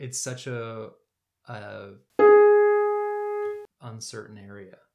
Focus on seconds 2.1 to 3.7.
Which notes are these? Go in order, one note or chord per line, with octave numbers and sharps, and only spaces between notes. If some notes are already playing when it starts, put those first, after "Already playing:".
G#4